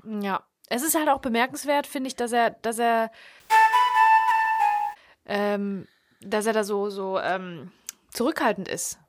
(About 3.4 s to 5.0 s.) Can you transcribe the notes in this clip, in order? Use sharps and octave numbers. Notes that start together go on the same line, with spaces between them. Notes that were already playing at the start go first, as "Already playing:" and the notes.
A5
B5
A5
B5
A5
G#5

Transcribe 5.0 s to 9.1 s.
ähm, dass er da so, so ähm, zurückhaltend ist.